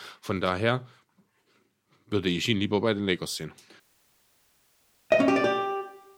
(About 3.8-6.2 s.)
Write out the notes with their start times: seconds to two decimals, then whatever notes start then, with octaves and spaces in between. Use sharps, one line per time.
5.12 D#5
5.20 C#4
5.28 G4
5.36 D5
5.44 G4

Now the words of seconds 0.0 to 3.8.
Von daher würde ich ihn lieber bei den Lakers sehen.